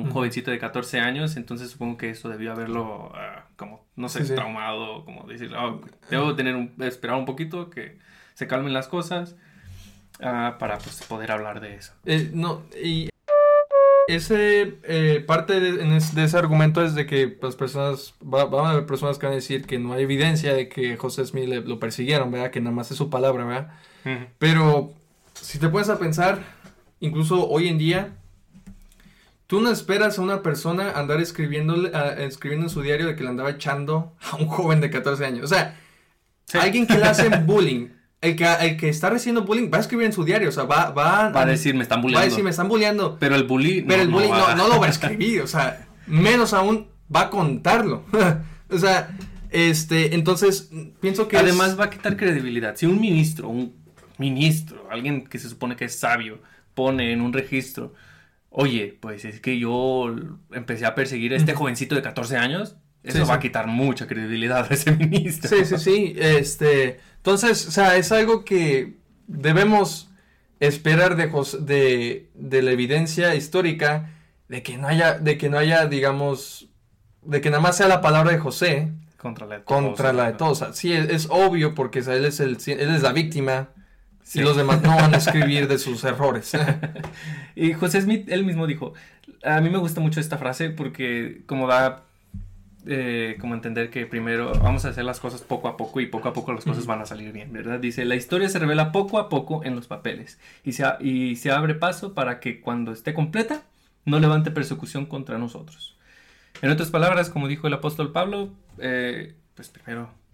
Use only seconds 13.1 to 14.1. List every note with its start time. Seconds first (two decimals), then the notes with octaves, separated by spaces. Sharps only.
13.30 D5
13.72 C#5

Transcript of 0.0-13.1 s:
Ujú. jovencito de 14 años, entonces supongo que eso debió haberlo ah, como, no sé, Sí, sí. traumado, como decir, "Ah, debo tener un, esperar un poquito que se calmen las cosas ah, para pues, poder hablar de eso. Eh, no, y